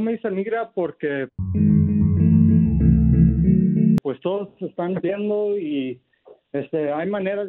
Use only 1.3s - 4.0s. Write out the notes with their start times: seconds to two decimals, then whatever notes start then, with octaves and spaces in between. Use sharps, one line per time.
1.39 F#2
1.55 D#3 G#3
1.70 F#2
1.86 D#3 G#3
2.01 F#2
2.17 E3 A3
2.33 F#2
2.49 E3 A3
2.65 C#2
2.80 C3 E3 A3
2.97 C#2
3.13 C3 E3 A3
3.29 D#3
3.44 F#3 A3
3.60 D#3
3.76 F#3 A3